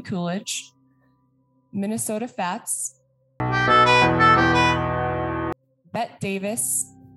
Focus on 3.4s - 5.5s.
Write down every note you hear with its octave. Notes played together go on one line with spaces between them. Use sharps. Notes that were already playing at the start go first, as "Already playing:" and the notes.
Already playing: B1
G4
B2 A4
B4
E2
A4
E2 G4
B4